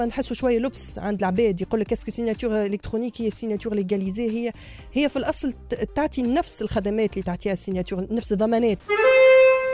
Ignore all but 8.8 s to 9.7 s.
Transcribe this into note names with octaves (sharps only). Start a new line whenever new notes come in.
G#4
A4
C5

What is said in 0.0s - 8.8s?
نحسوا شوية لبس عند العباد. يقول لك est-ce que signature électronique هي signature légalisée هي هي في الأصل تعطي نفس الخدمات اللي تعطيها ال signature نفس الضمانات